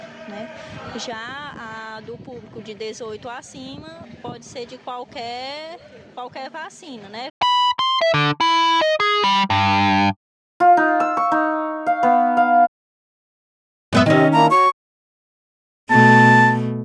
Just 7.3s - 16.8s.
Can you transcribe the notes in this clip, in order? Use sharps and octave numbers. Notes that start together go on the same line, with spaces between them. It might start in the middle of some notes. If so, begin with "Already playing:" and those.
B5
C6
E5
D3
E4
D#5
G#4
G3
G2
F4
D#4
E6
C#6
D#4
F5
B3
F5
F#2 B3 E5
C3 D#3 C4 C#4 D#5
A#3 D4 E4 A#5
F#4 C#5 C#6
B2 A3 A5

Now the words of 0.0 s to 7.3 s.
Né? Já a do público de 18 acima pode ser de qualquer, qualquer vacina, né?